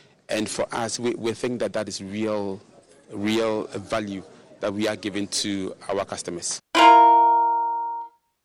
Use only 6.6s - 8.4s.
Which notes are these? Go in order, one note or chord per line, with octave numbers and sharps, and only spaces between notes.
E4 F4 A#4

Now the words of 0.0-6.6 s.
and for us, we, we think that that is real, real value that we are giving to our customers.